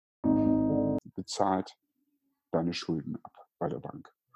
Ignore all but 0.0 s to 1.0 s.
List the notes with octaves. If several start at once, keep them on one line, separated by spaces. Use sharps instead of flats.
G#1 D#4
G#1
D3